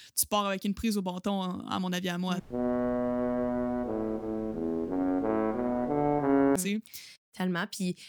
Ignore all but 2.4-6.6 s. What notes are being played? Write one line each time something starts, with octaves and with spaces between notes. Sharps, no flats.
B2
A2
A2
E2
F#2
A2
B2
D3
C#3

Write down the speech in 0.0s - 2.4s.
tu pars avec une prise au bon ton, à mon avis, à moi, Mm.